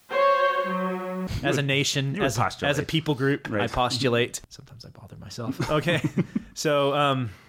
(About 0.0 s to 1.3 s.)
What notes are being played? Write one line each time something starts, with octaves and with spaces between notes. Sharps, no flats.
F#4 C5 C#5
F#3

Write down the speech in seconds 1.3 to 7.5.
As a nation, as, as a people group, I postulate. Sometimes I bother myself. Okay. so, um,